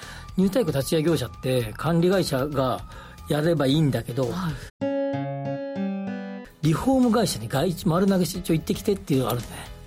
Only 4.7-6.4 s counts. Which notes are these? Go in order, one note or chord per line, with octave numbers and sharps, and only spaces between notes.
C#4
C#3
C#4
G3
B3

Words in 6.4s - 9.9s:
リフォーム会社に外丸投げし、ちょ行ってきてっていうのがあるんだね。